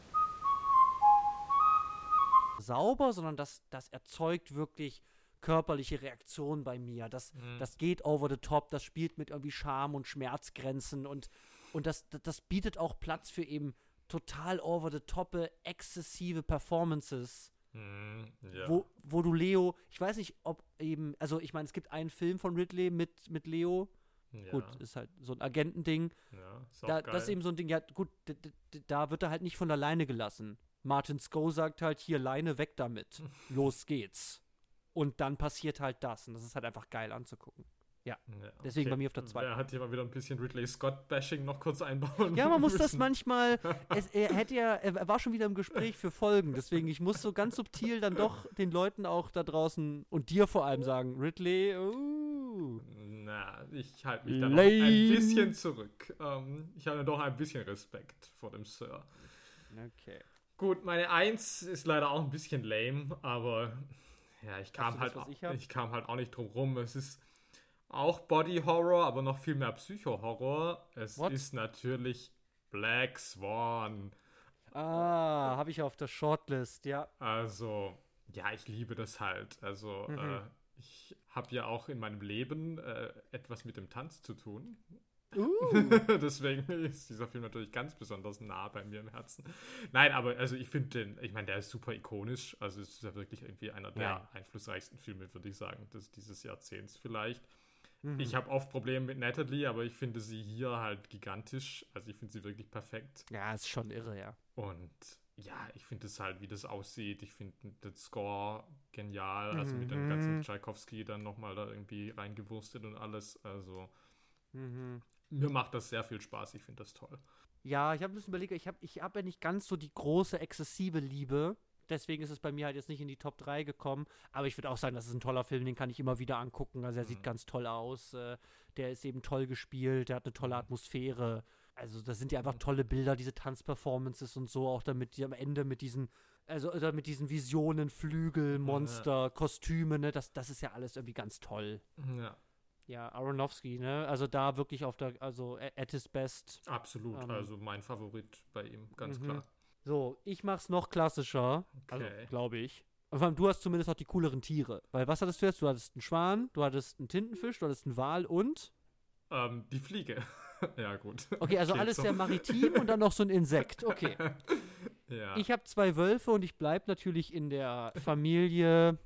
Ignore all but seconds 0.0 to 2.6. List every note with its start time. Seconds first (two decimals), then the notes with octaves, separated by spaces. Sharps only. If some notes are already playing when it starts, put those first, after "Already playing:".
0.14 D#6
0.44 C#6
0.68 C#6
0.73 C6
1.02 G#5
1.50 C#6
1.59 D#6
2.11 D#6
2.18 C#6
2.32 C6